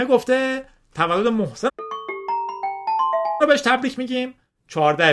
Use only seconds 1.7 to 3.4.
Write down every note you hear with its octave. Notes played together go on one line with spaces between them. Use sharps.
A4
C#6
G4
A#5
B5
G5
A5
C6
E5
G#5